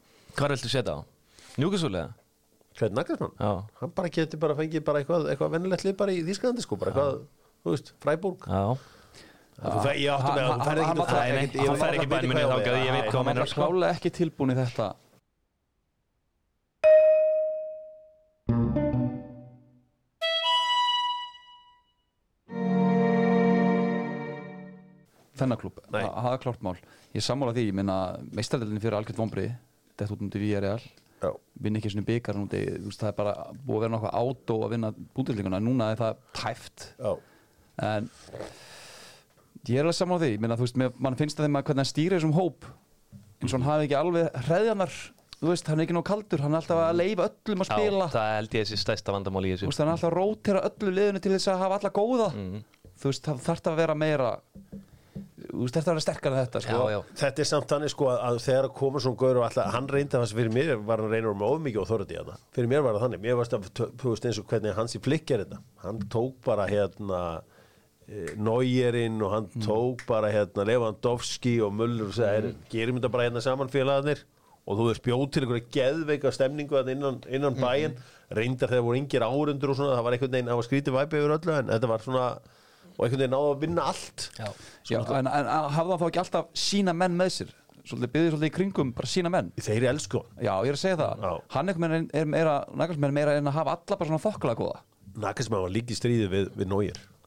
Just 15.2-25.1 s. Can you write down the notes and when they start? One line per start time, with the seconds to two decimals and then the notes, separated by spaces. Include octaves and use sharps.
16.84 D#5
18.49 A#2
18.64 C#2
18.76 D4
18.93 B2
20.21 E5
20.43 B5
22.51 D3 F#3 A#3 A#4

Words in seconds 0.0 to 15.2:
Hvað er alltaf setja á? Njúkasúlega? Hvað er Nagnarsmann? Já. Hann bara getur bara fengið bara eitthvað eitthvað vennilegt lið bara í Þísklandi sko bara eitthvað, þú veist, Freiburg. Já. Það er ekki Það er ekki bæðin minni þákað ég veit hvað hann er Klálega ekki tilbúin í þetta